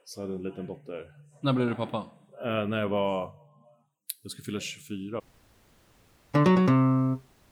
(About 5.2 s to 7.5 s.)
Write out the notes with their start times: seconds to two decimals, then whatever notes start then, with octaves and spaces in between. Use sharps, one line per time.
6.35 D3
6.46 F#3
6.57 F#3
6.68 C3